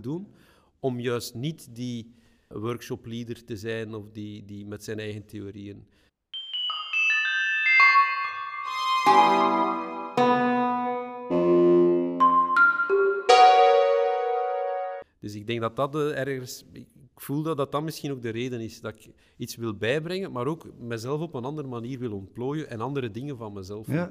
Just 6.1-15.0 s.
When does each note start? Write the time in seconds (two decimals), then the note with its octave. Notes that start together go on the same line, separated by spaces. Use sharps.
6.34 G7
6.54 F#7
6.70 D#6
6.93 E7
7.10 A6
7.25 G6
7.66 C7
7.80 C#6
8.24 D6 C7
8.68 C6 D6 D#6
9.06 G3 B3 E4 G4 G#5 A5 D#7
10.17 B3
11.30 F2
12.20 C6
12.57 F6
12.90 G4
13.29 A#4 B4 C#5 F#5 D#6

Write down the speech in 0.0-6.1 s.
doen, om juist niet die workshopleader te zijn of die, die met zijn eigen theorieën.